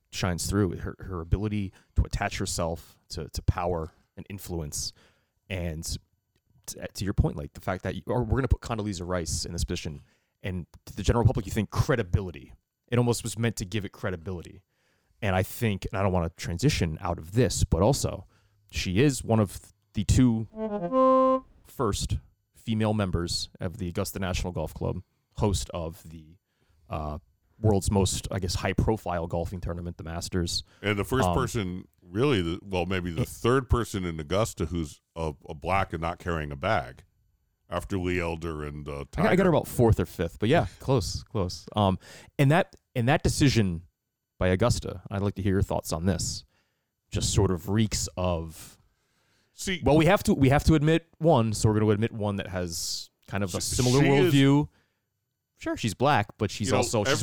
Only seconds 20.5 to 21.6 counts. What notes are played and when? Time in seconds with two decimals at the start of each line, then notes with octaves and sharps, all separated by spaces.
20.54 A3
20.66 G#3
20.78 F3
20.90 C4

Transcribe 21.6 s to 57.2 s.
first female members of the Augusta National Golf Club, host of the uh, world's most, I guess, high profile golfing tournament, the Masters. And the first Um, person, really, the, well, maybe the third person in Augusta who's a, a black and not carrying a bag, after Lee Elder and uh, I got, Tiger. I got her about fourth or fifth, but yeah, close, close. Um, and that and that decision by Augusta, I'd like to hear your thoughts on this. Just sort of reeks of See, well, we have to we have to admit one, so we're going to admit one that has kind of a similar worldview. Sure, she's black, but she's You know, also she's